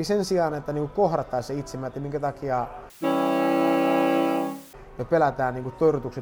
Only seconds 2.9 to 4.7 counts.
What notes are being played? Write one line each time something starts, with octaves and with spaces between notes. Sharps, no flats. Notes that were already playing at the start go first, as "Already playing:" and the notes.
E3 G3 C#4 E4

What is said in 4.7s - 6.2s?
me pelätään niin torjutuksi